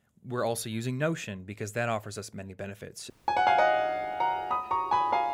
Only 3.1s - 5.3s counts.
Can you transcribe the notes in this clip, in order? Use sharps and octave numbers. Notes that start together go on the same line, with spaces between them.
G#5
F#5
F5 G#5
D#5 F#5
F#5 A#5
B5 D#6
A#5 C#6
G#5 B5
F5 G#5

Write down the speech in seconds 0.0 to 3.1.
we're also using Notion because that offers us many benefits.